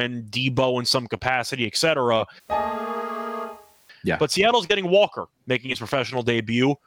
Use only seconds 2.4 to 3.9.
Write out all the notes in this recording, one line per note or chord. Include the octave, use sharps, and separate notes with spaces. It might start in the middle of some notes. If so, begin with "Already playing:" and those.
A3 A#3 G#4 D#5 G#5 A5